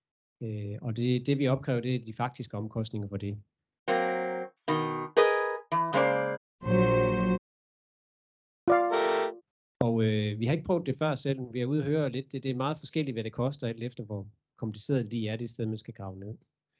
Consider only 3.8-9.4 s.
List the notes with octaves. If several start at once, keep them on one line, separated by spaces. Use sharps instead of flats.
F#3 A#3 C4
B2 D#3
G#4 A#4 B4 D#5
E3
C#3 G#3 A#3 C5 D5
A#1 F#3 C5
F4 D5 F5
A3 G4 A#4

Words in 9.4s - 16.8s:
Og øh, vi har ikke prøvet det før selv. Vi er ude og høre lidt. Det, det er meget forskelligt, hvad det koster, alt efter hvor kompliceret det lige er det sted, man skal grave ned.